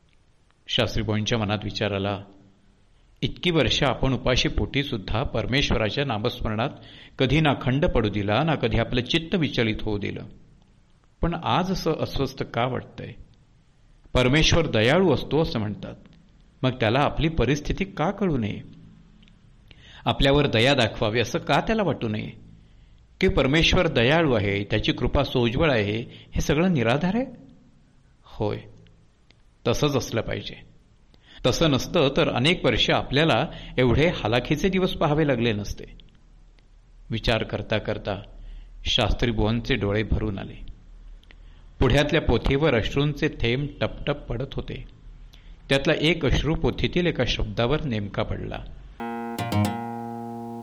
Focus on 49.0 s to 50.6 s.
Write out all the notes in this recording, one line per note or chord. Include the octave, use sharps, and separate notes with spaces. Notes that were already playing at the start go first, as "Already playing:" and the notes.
Already playing: A#2
A#2
G#2
A#2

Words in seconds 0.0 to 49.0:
शास्त्रीबाईंच्या मनात विचार आला इतकी वर्ष आपण उपाशी पोटी सुद्धा परमेश्वराच्या नामस्मरणात कधी ना खंड पडू दिला ना कधी आपलं चित्त विचलित होऊ दिलं. पण आज असं अस्वस्थ का वाटतंय? परमेश्वर दयाळू असतो असं म्हणतात. मग त्याला आपली परिस्थिती का कळू नये? आपल्यावर दया दाखवावी असं का त्याला वाटू नये? की परमेश्वर दयाळू आहे त्याची कृपा सोज्वळ आहे हे सगळं निराधार आहे? होय. तसंच असलं पाहिजे. तसं नसतं तर अनेक वर्ष आपल्याला एवढे हालाखीचे दिवस पाहावे लागले नसते. विचार करता करता शास्त्री बुवांचे डोळे भरून आले. पुढ्यातल्या पोथीवर अश्रूंचे थेंब टपटप पडत होते. त्यातला एक अश्रू पोथीतील एका शब्दावर नेमका पडला.